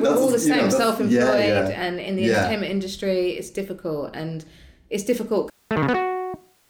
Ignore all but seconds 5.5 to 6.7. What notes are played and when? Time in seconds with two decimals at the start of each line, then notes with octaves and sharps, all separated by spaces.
5.71 A3
5.77 D#3
5.83 C#3
5.88 B3
5.94 F#4